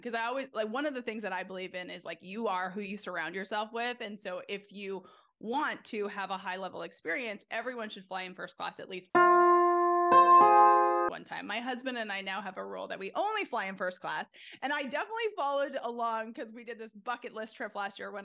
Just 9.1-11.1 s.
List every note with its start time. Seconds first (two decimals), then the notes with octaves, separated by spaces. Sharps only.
9.15 F4
10.12 C5
10.41 G#4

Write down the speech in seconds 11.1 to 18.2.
one time. My husband and I now have a rule that we only fly in first class. And I definitely followed along because we did this bucket list trip last year when